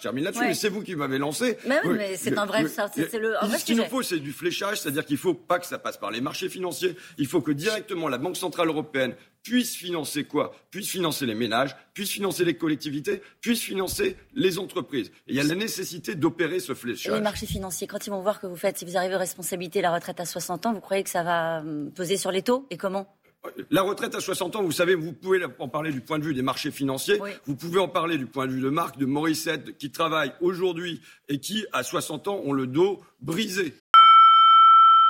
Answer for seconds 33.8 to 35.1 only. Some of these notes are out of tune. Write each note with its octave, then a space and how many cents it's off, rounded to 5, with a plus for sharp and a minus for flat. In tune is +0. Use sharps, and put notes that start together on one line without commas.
E6 +20